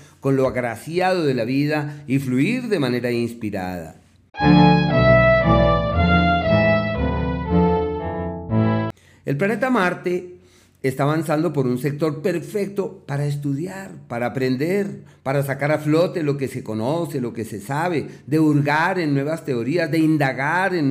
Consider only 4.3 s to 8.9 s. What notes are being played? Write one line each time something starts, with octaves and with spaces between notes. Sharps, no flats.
D2 D3 F3 G#5
B1 B2 E5
B1 A2 E3 D5
E2 D3 F3 F5
A1 G#2 E3 E5
D2 C3 F3 B4
E2 D3 F3 A4
F2 E3
A1 A2 E3 E4